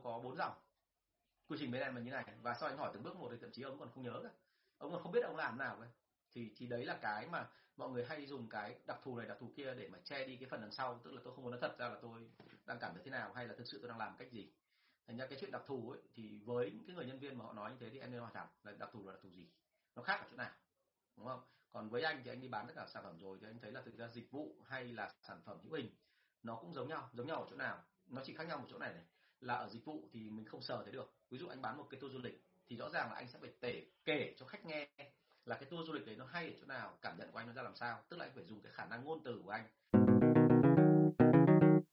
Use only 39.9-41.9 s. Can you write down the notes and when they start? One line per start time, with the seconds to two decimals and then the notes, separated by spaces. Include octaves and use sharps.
39.94 G#2 B2
40.07 G#2 B2
40.21 B2 D#3
40.35 B2 D#3
40.50 B2 D#3
40.63 C#3 E3
40.77 D#3 F#3
41.20 B2 D#3
41.33 C#3 E3
41.47 D#3 F#3
41.61 D#3 F#3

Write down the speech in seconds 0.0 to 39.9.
có bốn dòng. Quy trình bên em là như này. Và sau anh hỏi từng bước một thì thậm chí ông còn không nhớ cả. Ông còn không biết ông làm nào cơ thì thì đấy là cái mà mọi người hay dùng cái đặc thù này, đặc thù kia để mà che đi cái phần đằng sau. Tức là tôi không muốn nói thật ra là tôi đang cảm thấy thế nào, hay là thực sự tôi đang làm cách gì. Thành ra cái chuyện đặc thù ấy, thì với cái người nhân viên mà họ nói như thế thì em nên hỏi thẳng là đặc thù là đặc thù gì? Nó khác ở chỗ nào? Đúng không? Còn với anh thì anh đi bán tất cả sản phẩm rồi thì anh thấy là thực ra dịch vụ hay là sản phẩm hữu hình nó cũng giống nhau giống nhau ở chỗ nào. Nó chỉ khác nhau một chỗ này này. Là ở dịch vụ thì mình không sờ thấy được. Ví dụ anh bán một cái tour du lịch thì rõ ràng là anh sẽ phải tể, kể cho khách nghe là cái tour du lịch đấy nó hay ở chỗ nào, cảm nhận của anh nó ra làm sao? Tức là anh phải dùng cái khả năng ngôn từ của anh